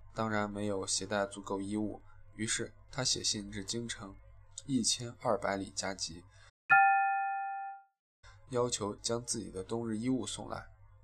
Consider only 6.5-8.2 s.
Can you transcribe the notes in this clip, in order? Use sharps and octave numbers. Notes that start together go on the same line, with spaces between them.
G5 F6 A6 D#7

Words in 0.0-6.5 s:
当然没有携带足够衣物，于是他写信至京城，一千二百里加急，